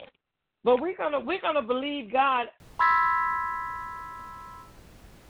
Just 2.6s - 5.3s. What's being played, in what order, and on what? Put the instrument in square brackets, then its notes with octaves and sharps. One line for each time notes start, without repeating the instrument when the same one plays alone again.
[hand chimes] B5 C6 E6 G#6 A6 B6